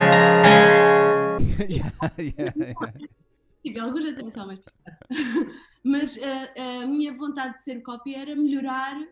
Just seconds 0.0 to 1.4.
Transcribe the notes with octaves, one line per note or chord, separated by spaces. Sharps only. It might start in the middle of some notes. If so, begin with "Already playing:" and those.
Already playing: C#3 F3 G#3 C#4 G#5
A#5
C#3 G#3 C#4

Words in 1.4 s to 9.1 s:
yeah, yeah, yeah. Tive alguns atenção, mas. mas uh, a minha vontade de ser copy era melhorar